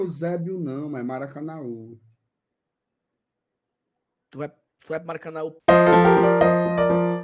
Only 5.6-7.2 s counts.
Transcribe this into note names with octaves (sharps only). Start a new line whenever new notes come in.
F3 C5 D#5
F4 A4
F3
G4 A#4
F3
A#4 D5
F3 C5 D#5
F3
A#4 D5
F3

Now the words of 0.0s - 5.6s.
Eusébio, não, mas é Maracanaú. Tu vai, tu vai pro Maracanã